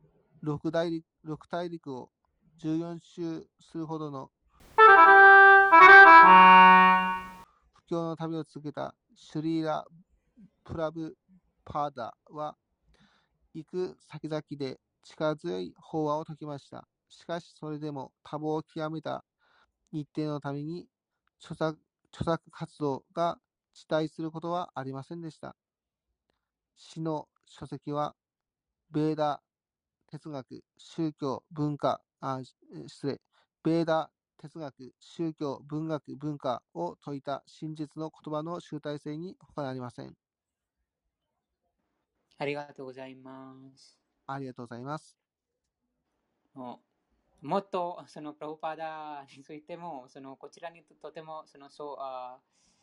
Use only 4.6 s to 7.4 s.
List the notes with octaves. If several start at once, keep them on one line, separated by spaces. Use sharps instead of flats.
A4
G4
E4
G4
E4
F#4
G4
E4
F#3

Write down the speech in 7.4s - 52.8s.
布教の旅を続けたシュリーラ・プラブパーダは、行く先々で力強い法話を説きました。しかし、それでも多忙を極めた日程のために著作著作活動が遅滞することはありませんでした。詩の書籍は、ベーダ哲学、宗教、文化、あ、失礼、ベーダ哲学、宗教、文学、文化を説いた真実の言葉の集大成に他なりません。ありがとうございます。ありがとうございます。もっとそのプラブパダについても、そのこちらにとてもそのそうあ